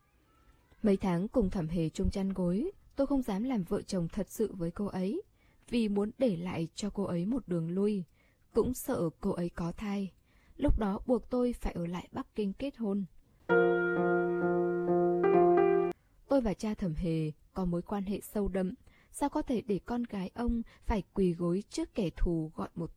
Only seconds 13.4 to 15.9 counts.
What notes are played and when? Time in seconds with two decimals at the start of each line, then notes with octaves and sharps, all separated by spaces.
13.49 F3 A#4
13.96 F3
14.41 F3
14.87 F3
15.23 G4
15.33 F3 F4
15.57 G4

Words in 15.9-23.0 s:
Tôi và cha thẩm hề có mối quan hệ sâu đậm, sao có thể để con gái ông phải quỳ gối trước kẻ thù gọi một